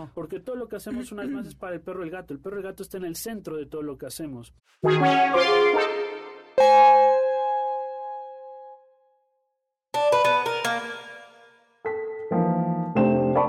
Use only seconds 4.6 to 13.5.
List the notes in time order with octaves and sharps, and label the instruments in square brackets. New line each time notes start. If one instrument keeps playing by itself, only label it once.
[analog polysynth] D#3 G#4 [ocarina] F#4
[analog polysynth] C#4 [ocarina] F#5
[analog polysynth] F4 C6 D6 [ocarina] C5
[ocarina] G#4
[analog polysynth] D#4 A4
[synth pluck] C5 G#5
[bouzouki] D4
B4
B3
A#4
A#3
[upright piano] A4 B6
E3 F3 A#3 D#4
F1 C3 A3 D4 C5 E7
C5 D5 A5 B5 C#6